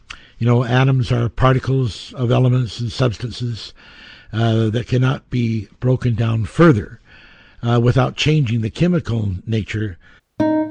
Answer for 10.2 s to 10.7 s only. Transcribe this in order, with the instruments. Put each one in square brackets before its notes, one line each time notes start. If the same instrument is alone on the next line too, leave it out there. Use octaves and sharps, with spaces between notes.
[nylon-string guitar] D#4